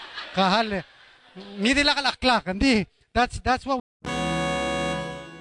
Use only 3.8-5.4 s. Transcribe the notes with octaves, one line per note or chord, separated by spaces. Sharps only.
C#2 E3 B3 C#5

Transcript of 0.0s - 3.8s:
Kahal, hindi nila kalaklak. Hindi. That's, that's what